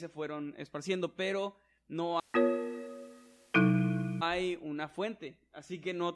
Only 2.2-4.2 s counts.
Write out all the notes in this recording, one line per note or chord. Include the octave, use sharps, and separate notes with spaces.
B3 F4 A#4 C#5
C3 F#3 D#4 E4 A4